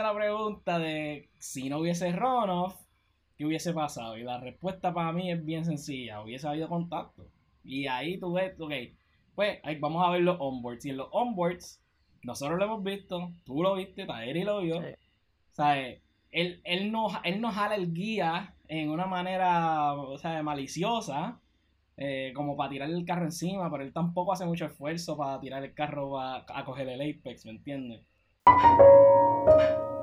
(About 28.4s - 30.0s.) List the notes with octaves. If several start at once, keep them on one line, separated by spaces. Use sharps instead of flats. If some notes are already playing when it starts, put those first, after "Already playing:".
B5
A#5
C#5
D#5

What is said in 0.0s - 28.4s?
la pregunta de si no hubiese runoff, ¿qué hubiese pasado? Y la respuesta para mí es bien sencilla, hubiese habido contacto. Y ahí tú ves, ok, pues ahí vamos a ver los onboards. Y en los onboards, nosotros lo hemos visto, tú lo viste, Taeri lo vio. Sí. ¿Sabes? Él, él, no, él no jala el guía en una manera o sea, maliciosa, eh, como para tirar el carro encima, pero él tampoco hace mucho esfuerzo para tirar el carro a, a coger el apex, ¿me entiendes?